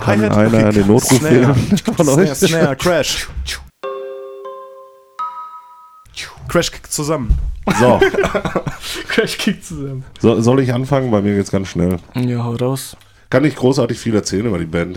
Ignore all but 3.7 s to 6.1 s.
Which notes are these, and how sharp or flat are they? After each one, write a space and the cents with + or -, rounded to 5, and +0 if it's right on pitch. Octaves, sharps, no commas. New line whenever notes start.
G4 +25 C5 +25 C#6 -35
C5 +35 C6 +0
B5 -15 D#6 +35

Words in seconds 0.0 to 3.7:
Kann Hi-Hat, einer Kick, den Notruf Snare, Snare, euch? Snare, Crash.